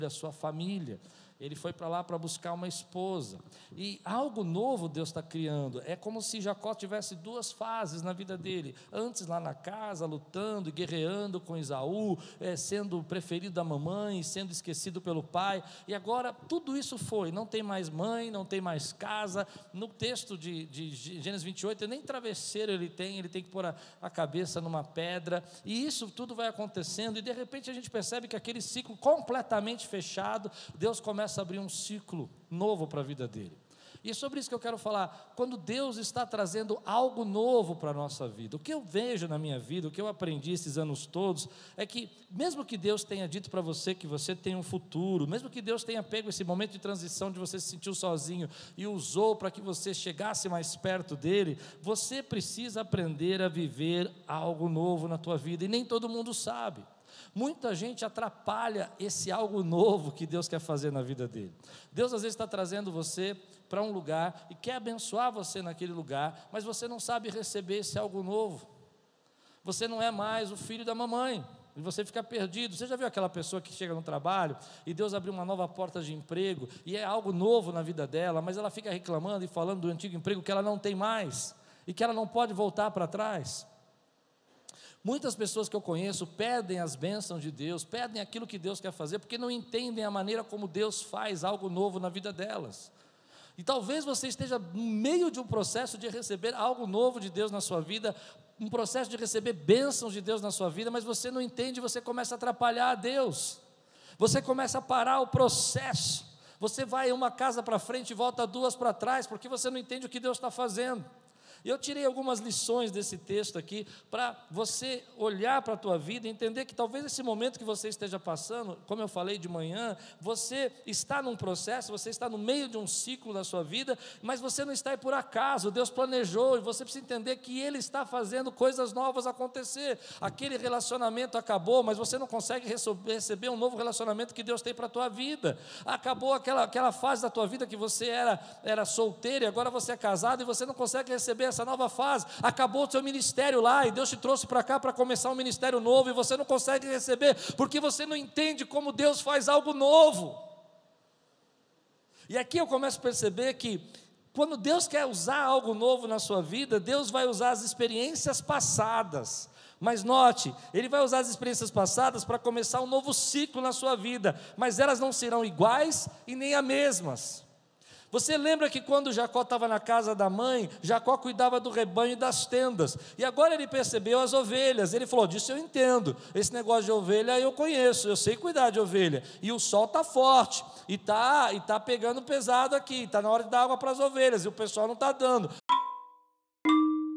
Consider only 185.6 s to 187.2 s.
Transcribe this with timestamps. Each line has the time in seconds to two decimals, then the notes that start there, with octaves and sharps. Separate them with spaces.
185.69 B5 C6
186.65 D#4 D6